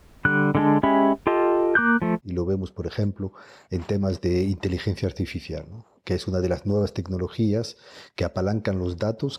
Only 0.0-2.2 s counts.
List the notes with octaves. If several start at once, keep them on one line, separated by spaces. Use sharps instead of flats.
D3 G3 F#6
D3 G#3 D4
G#3 C#4 G4 E5 B5
F4 G4 A4 D#5
A#3 D6 F#6 G6
F3 A3